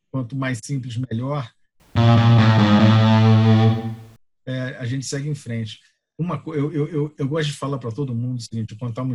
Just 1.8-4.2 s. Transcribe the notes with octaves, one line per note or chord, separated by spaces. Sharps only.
A#2
A#2
A2
G#2
A2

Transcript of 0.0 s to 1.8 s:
Quanto mais simples, melhor.